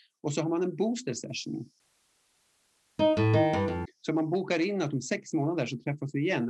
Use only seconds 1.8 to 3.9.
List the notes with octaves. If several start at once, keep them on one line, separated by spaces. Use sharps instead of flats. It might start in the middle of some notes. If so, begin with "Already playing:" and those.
D#4
A2
D#3
G2
F2